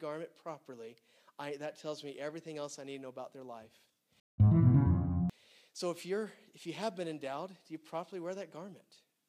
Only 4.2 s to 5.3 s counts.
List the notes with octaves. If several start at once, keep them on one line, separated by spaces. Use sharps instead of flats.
G#2
E3
B2
C#3
F2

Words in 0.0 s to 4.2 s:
garment properly, I, that tells me everything else I need to know about their life.